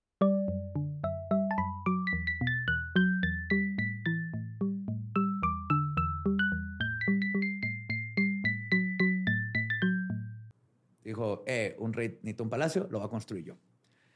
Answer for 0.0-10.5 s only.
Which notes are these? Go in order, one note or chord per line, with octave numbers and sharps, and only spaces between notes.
G3 D5
F#2
D3
F#2 E5
G3 E5
A5
F#2 B5
F#3 D6
B6
E2
B6
B2
A6
E2 F#6
F#3 G6
E2 A6
G3 B6
A2 B6
E3 A6
A2
G3
A2
G3 E6
E2 D6
D3 E6
E2 E6
G3
F#6
E2
A2 G6
B6
G3
B6
G3
C7
A2 C7
A2 C7
G3 C7
A2 B6
F#3 B6
F#3 B6
A2 A6
A2 B6
A6
F#3 G6
A2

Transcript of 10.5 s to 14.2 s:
Dijo, eh, un rey necesita un palacio, lo va a construir yo.